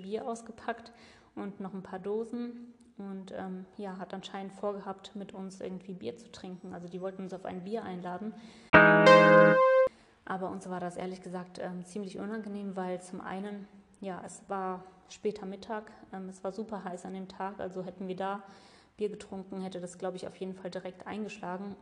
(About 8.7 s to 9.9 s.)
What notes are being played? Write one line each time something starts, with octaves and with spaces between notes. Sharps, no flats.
E3 G#3 D#4
C5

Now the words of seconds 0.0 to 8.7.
Bier ausgepackt und noch ein paar Dosen und ähm, ja, hat anscheinend vorgehabt, mit uns irgendwie Bier zu trinken. Also die wollten uns auf ein Bier einladen,